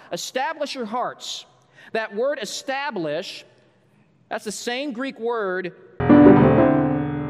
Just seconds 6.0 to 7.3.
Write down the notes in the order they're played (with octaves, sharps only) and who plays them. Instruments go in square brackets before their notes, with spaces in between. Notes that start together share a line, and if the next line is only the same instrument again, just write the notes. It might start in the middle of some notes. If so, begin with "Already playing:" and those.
Already playing: [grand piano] E1
[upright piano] B3 D4
[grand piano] D3
[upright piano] G3 B3
[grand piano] E1
[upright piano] A3 C4
[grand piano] D3 [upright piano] C4 E4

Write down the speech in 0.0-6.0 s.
Establish your hearts. That word establish, that's the same Greek word